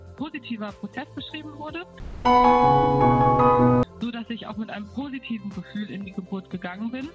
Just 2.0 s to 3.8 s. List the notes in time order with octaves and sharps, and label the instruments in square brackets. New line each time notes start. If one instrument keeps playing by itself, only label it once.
[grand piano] B3 F#5 B5
B3 G#5 C#6
C#3
C#3
B2 G#5 C#6
B3 G#5 C#6
B3 B5 D#6
B2